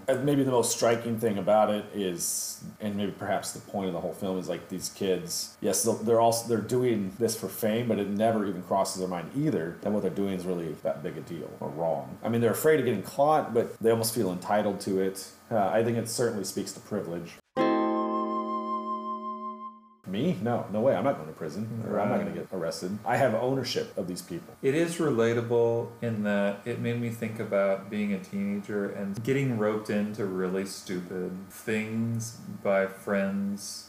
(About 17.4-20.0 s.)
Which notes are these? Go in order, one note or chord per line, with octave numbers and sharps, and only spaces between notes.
A3 C4 E4 F#4 A4 D#5 C6